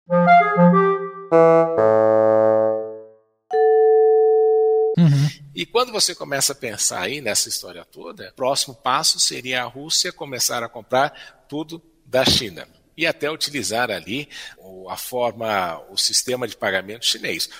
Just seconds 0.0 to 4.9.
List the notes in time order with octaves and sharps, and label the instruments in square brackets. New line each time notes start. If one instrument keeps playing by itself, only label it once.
[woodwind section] F3
F5
G#4
F3
G4
[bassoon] E3
A2
[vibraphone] A4 F#5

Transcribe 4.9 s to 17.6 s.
Uhum. E quando você começa a pensar aí nessa história toda, o próximo passo seria a Rússia começar a comprar tudo da China e até utilizar ali a forma, o sistema de pagamento chinês.